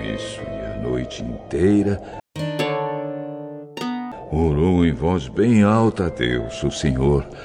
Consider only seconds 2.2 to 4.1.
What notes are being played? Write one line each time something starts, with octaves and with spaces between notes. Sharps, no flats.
D#3 D4
D3 C#5 D5
B3 A#5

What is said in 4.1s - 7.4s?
orou em voz bem alta a Deus, o Senhor,